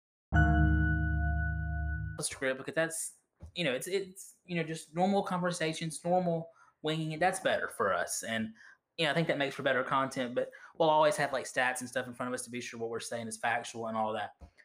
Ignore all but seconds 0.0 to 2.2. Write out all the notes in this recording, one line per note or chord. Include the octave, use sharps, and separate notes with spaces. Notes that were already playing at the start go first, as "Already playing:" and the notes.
D2 G#2 D#3 F5 F#6